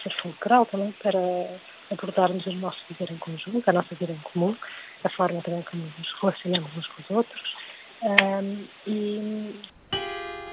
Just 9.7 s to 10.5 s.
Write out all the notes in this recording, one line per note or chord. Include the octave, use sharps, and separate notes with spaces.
F4 G4 G#4 G#5 F#7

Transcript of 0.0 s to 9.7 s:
ser fulcral também para abordarmos o nosso viver em conjunto, a nossa vida em comum, a forma também como nos relacionamos uns com os outros, um, e